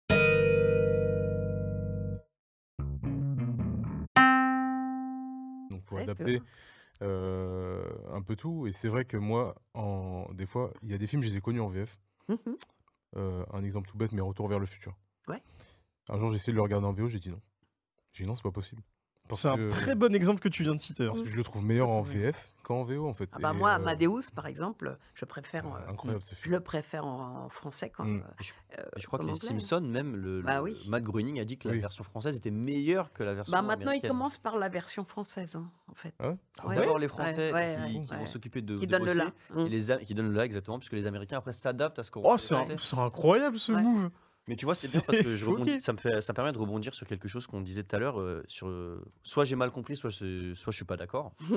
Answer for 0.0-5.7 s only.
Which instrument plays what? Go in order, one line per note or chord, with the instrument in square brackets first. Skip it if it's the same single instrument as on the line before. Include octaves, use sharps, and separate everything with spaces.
[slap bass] G1 E3 [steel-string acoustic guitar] A#4 B4 D#5
[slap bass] C#2
A#1 D3 C#4
C#3
B2 A#3
E2 A#2 G3 A3
D#1 D2
[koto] C4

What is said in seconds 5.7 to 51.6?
donc il faut Ouais, adapter un peu tout. Et c'est vrai que moi, en, des fois, il y a des films, je les ai connus en VF. Euh, un exemple tout bête, mais Retour vers le futur. Ouais. Un jour, j'ai essayé de le regarder en VO, j'ai dit non. J'ai dit non, c'est pas possible. Parce C'est un que- très bon exemple que tu viens de citer. hein. parce que je le trouve meilleur en. VF qu'en VO, en fait. Ah bah Et, moi, euh, Amadeus, par exemple, je préfère. euh, incroyable je le préfère en, français quand. Mm. euh, Et je crois que les. Simpsons, même le, Bah le- oui. Matt Groening a dit que la Oui. version française était meilleure que la version Bah maintenant, il commence par la version française, hein, en fait. Ah ouais C'est Ouais. d'abord les Français ouais, qui, ouais, qui ouais. vont s'occuper de, Qui de donne le bosser, là. Mm. et les, Am- qui donnent le là exactement, puisque les Américains après s'adaptent à ce qu'on Oh, les c'est incroyable ce Ouais. move. Mais tu vois, c'est bien parce que je rebondis, choqué. ça, me fait, ça me permet de rebondir sur quelque chose qu'on disait tout à l'heure. euh, sur, euh, soit j'ai mal compris, soit, c'est- soit je suis pas d'accord.